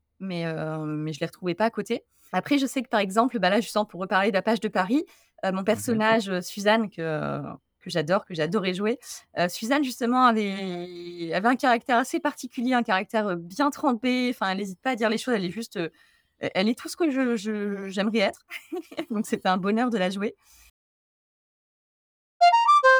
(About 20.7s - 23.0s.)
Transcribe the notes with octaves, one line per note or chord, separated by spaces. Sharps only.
F5
A#5
D6
C5